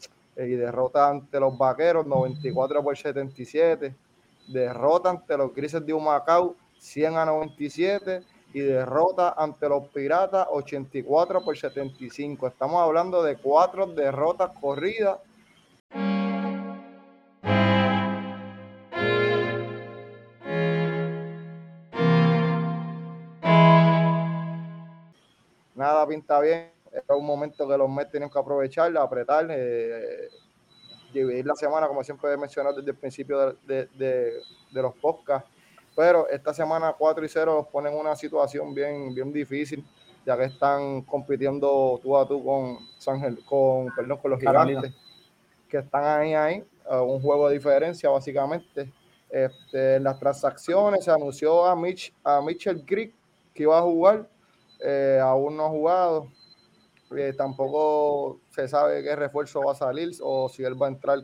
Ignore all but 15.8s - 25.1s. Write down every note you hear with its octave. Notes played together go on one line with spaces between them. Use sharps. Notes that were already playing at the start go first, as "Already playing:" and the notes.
G3 A#3 C#4
G#2 G3 C4 E4 G#4
A#2 G#3 C4 F4
E3 G#3 C#4 F4
C3 E3 A#3 F4 A#4
E3 G#3 E4